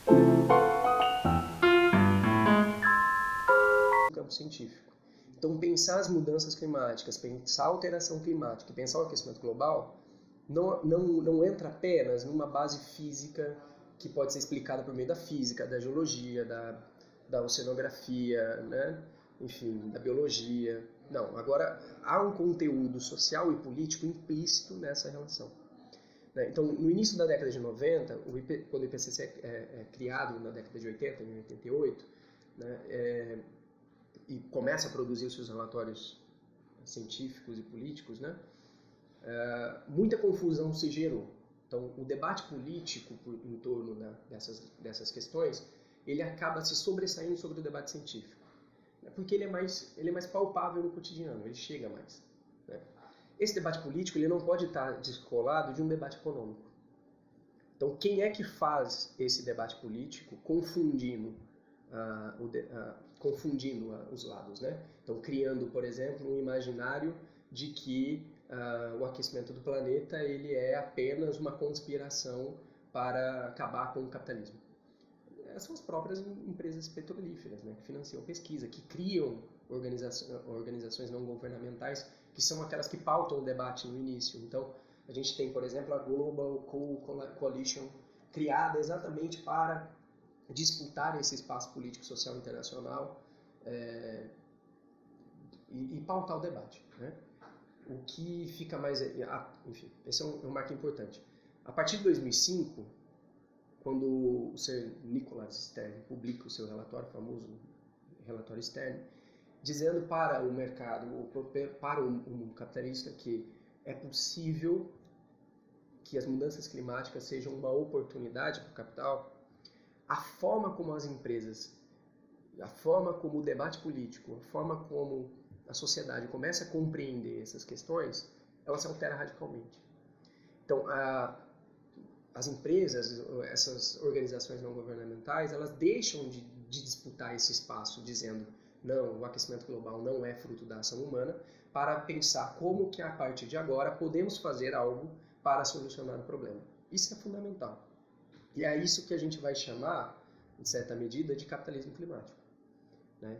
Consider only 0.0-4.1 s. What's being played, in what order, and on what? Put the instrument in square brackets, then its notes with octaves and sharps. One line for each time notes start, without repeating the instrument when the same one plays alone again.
[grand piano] C3 E3 F3 A3 A4 C5
A4 B4 F5 F#5 C6 C#6
F#5 D#6
F#5 F7
E2 G5 E6
F4
G2
A2
G#3
[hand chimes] C6 E6 G#6 A6
G#4 C5 B5 F6
A#5 C#6 B6